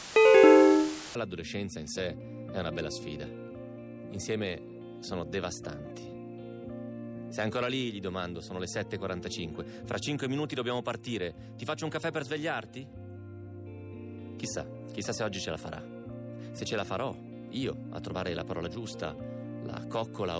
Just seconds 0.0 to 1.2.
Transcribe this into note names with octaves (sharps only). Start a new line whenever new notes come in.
A4
C5
G4
D#4